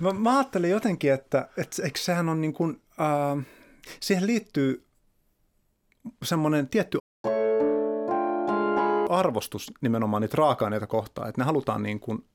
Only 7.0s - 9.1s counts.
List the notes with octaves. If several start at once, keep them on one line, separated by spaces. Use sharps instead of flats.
A3 C#5 E5 C#6
D4
F4 G5
G#3 F5
G#4 B5 C#6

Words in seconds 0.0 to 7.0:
mä, mä ajattelen jotenkin, että, että eikö sehän on niin kuin, äh, siihen liittyy semmoinen tietty